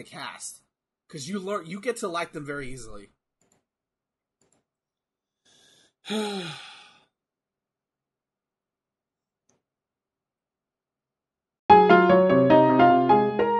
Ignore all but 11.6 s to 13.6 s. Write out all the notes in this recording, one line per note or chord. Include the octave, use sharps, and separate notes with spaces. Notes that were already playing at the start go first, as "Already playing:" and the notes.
F#3 G#4 G#5
F#3 F4 F5
F#3 C#5
C3 C#5
C3 D#4 D#5
C3
F4 F5
C3
G#3 G#4 G#5
G#3
A#4 A#5